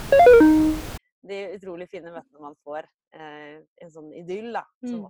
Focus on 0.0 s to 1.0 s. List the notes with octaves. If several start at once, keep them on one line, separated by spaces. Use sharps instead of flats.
C#5
F5
B4
A#4
D#4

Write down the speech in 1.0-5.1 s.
de utrolig fine møtene man får. Eh, en sånn idyll da, som mm.